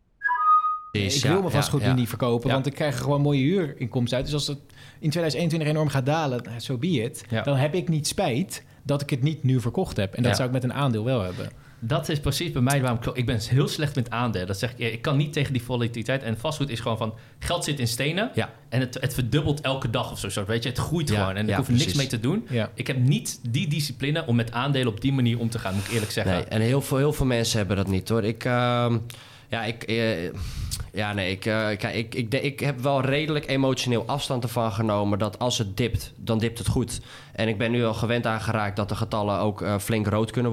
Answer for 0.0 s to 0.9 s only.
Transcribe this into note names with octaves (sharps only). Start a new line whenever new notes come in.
G#6
B5
D#6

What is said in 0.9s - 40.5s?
Ik wil mijn vastgoed nu niet verkopen, want ik krijg er gewoon mooie huurinkomsten uit. Dus als het in 2021 enorm gaat dalen, zo so be it. Dan heb ik niet spijt dat ik het niet nu verkocht heb. En dat Ja. zou ik met een aandeel wel hebben. Dat is precies bij mij waarom ik... Ik ben heel slecht met aandelen. Dat zeg ik. Ik kan niet tegen die volatiliteit. En vastgoed is gewoon van... Geld zit in stenen. Ja. En het, het verdubbelt elke dag of zo. zo. Weet je, het groeit Ja, gewoon. En ik ja, hoef er niks mee te doen. Ja. Ik heb niet die discipline om met aandelen op die manier om te gaan. Moet ik eerlijk zeggen. Nee, en heel veel, heel veel mensen hebben dat niet hoor. Ik, ehm, ja, ik, eh, ja, nee, ik, eh, kijk, ik, ik, ik heb wel redelijk emotioneel afstand ervan genomen dat als het dipt, dan dipt het goed. En ik ben nu al gewend aangeraakt dat de getallen ook eh, flink rood kunnen